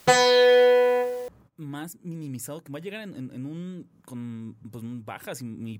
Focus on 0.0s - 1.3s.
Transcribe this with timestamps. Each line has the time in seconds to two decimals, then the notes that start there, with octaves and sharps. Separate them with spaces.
0.07 B3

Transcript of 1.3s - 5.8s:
más minimizado, que va a llegar en, en- en un con pues, bajas y, y